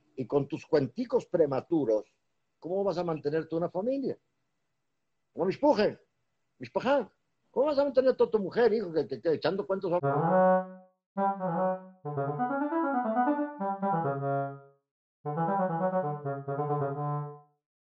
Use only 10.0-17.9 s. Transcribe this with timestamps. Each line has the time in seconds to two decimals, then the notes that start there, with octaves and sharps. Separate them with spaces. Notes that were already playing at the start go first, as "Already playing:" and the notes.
10.03 C#3
10.12 D3
10.21 E3
10.29 F#3
11.17 G3
11.39 F#3
11.48 E3
11.56 F#3
12.05 D3
12.17 C#3
12.27 D3
12.38 B3
12.49 C#4
12.61 D4
12.71 E4
12.83 C#4
12.94 B3
13.05 A3
13.16 B3
13.27 D4
13.37 D4
13.60 G3
13.82 G3
13.93 E3
14.04 C#3
14.15 C#3
15.25 D3
15.36 E3
15.48 G3
15.59 F#3
15.69 E3
15.80 F#3
15.92 F#3
16.03 D3
16.25 C#3
16.48 C#3
16.58 D3
16.69 D3
16.80 C#3
16.91 D3